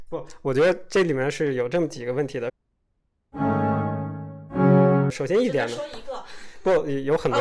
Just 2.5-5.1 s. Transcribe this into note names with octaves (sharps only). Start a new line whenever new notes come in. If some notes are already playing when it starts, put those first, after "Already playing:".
G#2 D#3 A3 C#4
C#3 F#3 C#4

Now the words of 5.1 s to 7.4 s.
首先一点呢，说一个。不，有很多。